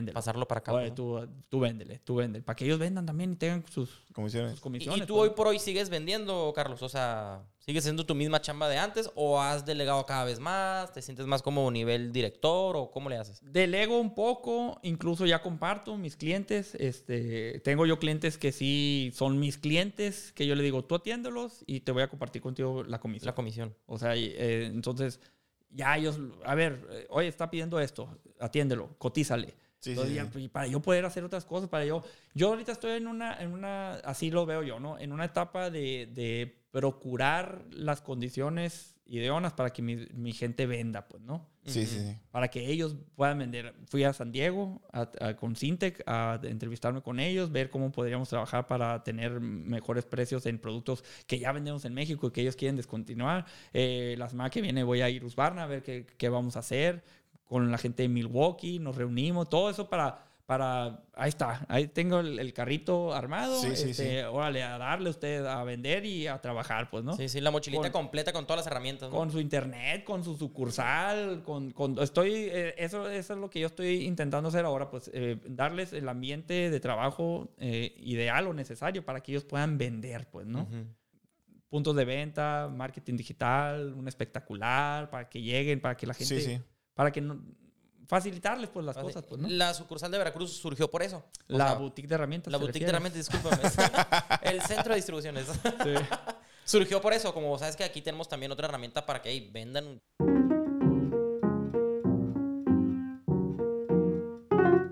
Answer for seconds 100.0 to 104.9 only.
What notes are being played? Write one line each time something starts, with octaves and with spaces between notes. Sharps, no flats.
D#2 D#3 F#3 A#3
C#4
C4
D#4
C#4
D#2 C#3 F#3 C4
A#3
F2 C#3 F3 G#3
A#3
C2 A#2 F#3 C4
C#4
G#2 F#3 C4
D#2 C#3 F#3
A#3
F2 D#3 F#3 A#3
F#2 C#3 F3 G#4
F#4
F4
F#4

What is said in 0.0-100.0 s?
Pasarlo para acá. Tú, tú véndele, tú véndele, para que ellos vendan también y tengan sus, Comisiones. sus ¿Y, comisiones. y tú pues. hoy por hoy sigues vendiendo, Carlos? O sea, ¿sigues siendo tu misma chamba de antes o has delegado cada vez más? ¿Te sientes más como nivel director o cómo le haces? Delego un poco, incluso ya comparto mis clientes. Este, tengo yo clientes que sí son mis clientes, que yo le digo, tú atiéndelos y te voy a compartir contigo la comisión. La comisión. O sea, eh, entonces ya ellos, a ver, eh, oye, está pidiendo esto, atiéndelo, cotízale. Sí, Entonces, sí, ya, sí. y para yo poder hacer otras cosas, para yo, yo ahorita estoy en una, en una, así lo veo yo, ¿no? En una etapa de, de procurar las condiciones ideonas para que mi, mi gente venda, pues, ¿no? Sí, sí, sí. Para que ellos puedan vender. Fui a San Diego a- a- con Sintec a entrevistarme con ellos, ver cómo podríamos trabajar para tener mejores precios en productos que ya vendemos en México y que ellos quieren descontinuar. Eh, la semana que viene voy a ir a Husqvarna a ver qué, qué vamos a hacer con la gente de Milwaukee, nos reunimos, todo eso para, para ahí está, ahí tengo el, el carrito armado, Sí, sí, este, sí. órale, a darle a usted a vender y a trabajar, pues, ¿no? Sí, sí, la mochilita Con- completa con todas las herramientas. ¿no? Con su internet, con su sucursal, con, con estoy, eh, eso, eso es lo que yo estoy intentando hacer ahora, pues eh, darles el ambiente de trabajo eh, ideal o necesario para que ellos puedan vender, pues, ¿no? Puntos de venta, marketing digital, un espectacular, para que lleguen, para que la gente, Sí, sí. para que no, facilitarles pues las cosas, pues, ¿no? La sucursal de Veracruz surgió por eso. O La sea, boutique de herramientas. La ¿te boutique de herramientas, discúlpame. el centro de distribuciones. Sí. Surgió por eso, como sabes que aquí tenemos también otra herramienta para que vendan un